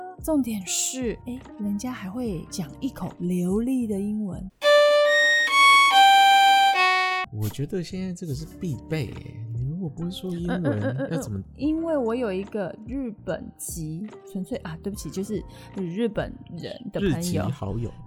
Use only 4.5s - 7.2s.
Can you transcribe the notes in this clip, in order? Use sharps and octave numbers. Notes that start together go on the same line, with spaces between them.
D5
A#6
C#6
G5
F#4